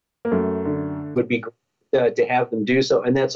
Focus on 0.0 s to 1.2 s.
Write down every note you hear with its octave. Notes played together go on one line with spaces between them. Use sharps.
A#3
F#2 A3
D3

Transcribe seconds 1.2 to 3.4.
would be great uh, to have them do so. And that's